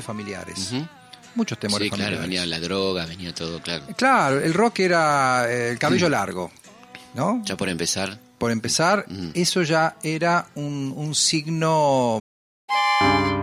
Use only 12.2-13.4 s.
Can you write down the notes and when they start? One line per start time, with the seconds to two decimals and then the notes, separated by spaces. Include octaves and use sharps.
12.69 D5 G#5 C6
13.00 C#2 G2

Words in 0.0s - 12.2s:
familiares. Muchos temores Sí, claro, familiares. venía la droga, venía todo, claro. Claro, el rock era eh, el cabello largo, ¿no? Ya por empezar, Por empezar, eso ya era un, un signo